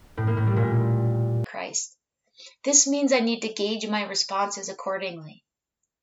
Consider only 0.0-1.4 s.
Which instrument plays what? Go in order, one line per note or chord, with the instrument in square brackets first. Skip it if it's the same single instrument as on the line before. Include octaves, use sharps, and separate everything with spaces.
[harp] A2
A#3
A2
G3
A#2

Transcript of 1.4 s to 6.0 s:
Christ. This means I need to gauge my responses accordingly.